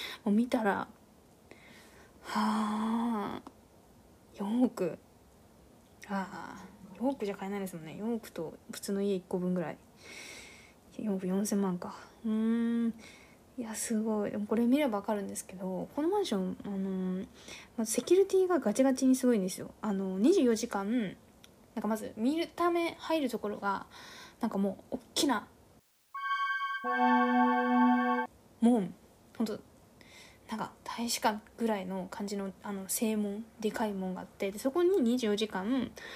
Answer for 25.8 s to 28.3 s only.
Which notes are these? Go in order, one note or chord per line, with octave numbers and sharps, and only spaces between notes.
C#6 G6
B3 F#5 A5 C#6 G6